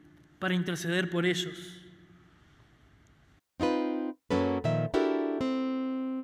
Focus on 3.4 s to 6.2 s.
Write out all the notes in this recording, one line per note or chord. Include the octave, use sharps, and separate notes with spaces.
C4 D#4 F4 B4
F#2 F#3 A#3 C#4 A4 B4
A#2 D#3 F3 E5
D4 E4 F#4 G4 A4 A#4
C4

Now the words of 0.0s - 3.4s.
para interceder por ellos.